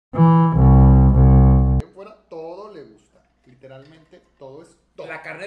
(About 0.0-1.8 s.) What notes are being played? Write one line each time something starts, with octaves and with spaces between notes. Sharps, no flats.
E3
C2
C2